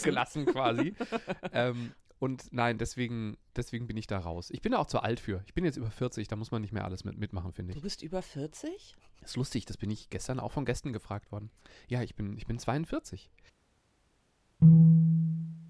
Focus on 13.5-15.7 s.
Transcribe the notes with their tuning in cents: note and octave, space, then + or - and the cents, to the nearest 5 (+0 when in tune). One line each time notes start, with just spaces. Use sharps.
E3 -20